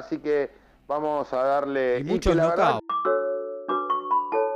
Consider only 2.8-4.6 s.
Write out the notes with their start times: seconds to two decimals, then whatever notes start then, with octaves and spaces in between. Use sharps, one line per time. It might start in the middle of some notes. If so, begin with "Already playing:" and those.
Already playing: E4
2.89 D6
3.05 D4 F#4 A4 C#5 E6
3.69 D4 F#4 B4 D6
3.90 C#6
4.11 B5
4.32 E4 A4 C#5 A5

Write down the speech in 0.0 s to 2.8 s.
así que vamos a darle... Y muchos que la verdad